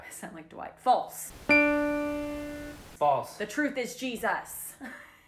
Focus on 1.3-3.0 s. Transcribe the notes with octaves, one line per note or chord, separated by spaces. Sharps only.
D4 D7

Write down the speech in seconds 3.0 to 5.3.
False. The truth is Jesus.